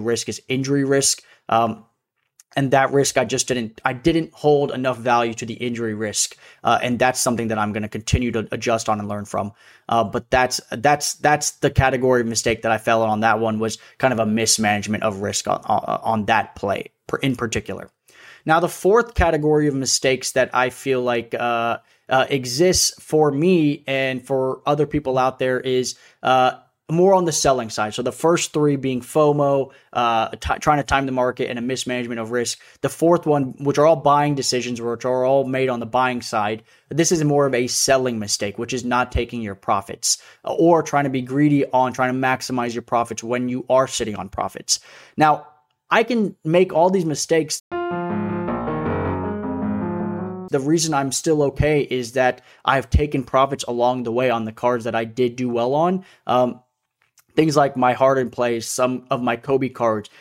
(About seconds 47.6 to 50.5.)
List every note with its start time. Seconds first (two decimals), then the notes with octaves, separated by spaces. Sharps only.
47.72 F4
47.91 F3
48.10 G#2
48.29 F3
48.48 A#1
48.67 D#3
48.85 F#1
49.05 F#2
49.23 G#3
49.43 F2
49.62 G#2
49.81 F3
50.00 G#2
50.19 F#3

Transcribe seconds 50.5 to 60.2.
The reason I'm still okay is that I've taken profits along the way on the cards that I did do well on. Um, things like my Harden plays, some of my Kobe cards.